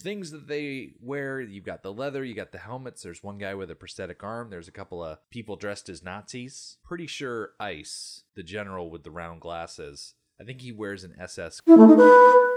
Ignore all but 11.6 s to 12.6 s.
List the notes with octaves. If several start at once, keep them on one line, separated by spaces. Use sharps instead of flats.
E4
A3
D#4
B4